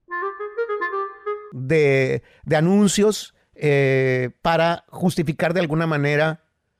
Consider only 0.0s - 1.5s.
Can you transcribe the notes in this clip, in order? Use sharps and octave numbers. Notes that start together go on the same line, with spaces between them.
F4
G4
G#4
A#4
G#4
F4
G4
G#4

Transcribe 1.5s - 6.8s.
De, anuncios eh, para justificar de alguna manera